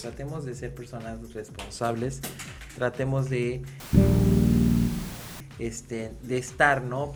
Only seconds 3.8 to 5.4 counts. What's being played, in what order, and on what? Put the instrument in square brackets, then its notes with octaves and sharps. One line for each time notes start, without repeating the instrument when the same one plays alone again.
[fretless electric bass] D#1 A#1 D#2 G3